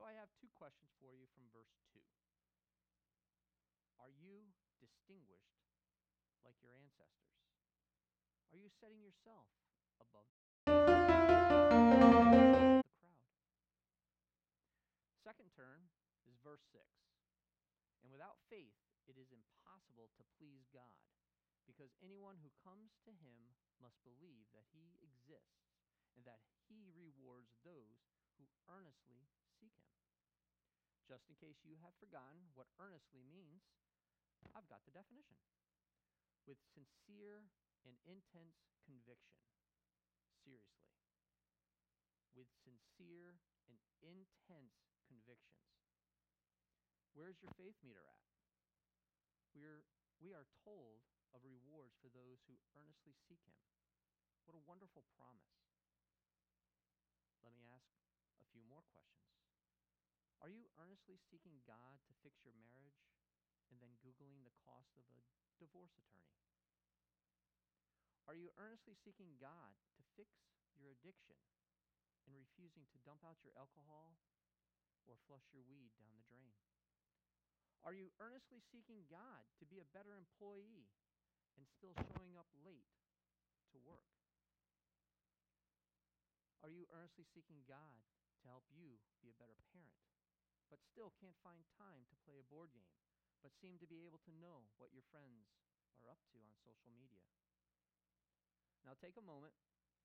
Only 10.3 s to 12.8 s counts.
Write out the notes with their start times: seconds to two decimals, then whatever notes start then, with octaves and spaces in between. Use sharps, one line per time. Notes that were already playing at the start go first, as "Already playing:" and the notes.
10.67 D4
10.87 F4
11.08 E4
11.29 F4
11.50 D4
11.71 A#3
11.91 C4
12.01 A#3
12.12 A#3
12.22 A#3
12.33 C4
12.53 C4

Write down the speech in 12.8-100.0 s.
the crowd? Second turn is verse 6. And without faith, it is impossible to please God, because anyone who comes to him must believe that he exists and that he rewards those who earnestly seek him. Just in case you have forgotten what earnestly means, I've got the definition. With sincere and intense conviction. Seriously. With sincere and intense convictions. Where's your faith meter at? We're, we are told of rewards for those who earnestly seek him. What a wonderful promise. Let me ask a few more questions. Are you earnestly seeking God to fix your marriage and then Googling the cost of a divorce attorney? Are you earnestly seeking God to fix your addiction and refusing to dump out your alcohol or flush your weed down the drain? Are you earnestly seeking God to be a better employee and still showing up late to work? Are you earnestly seeking God to help you be a better parent, but still can't find time to play a board game, but seem to be able to know what your friends are up to on social media. Now take a moment,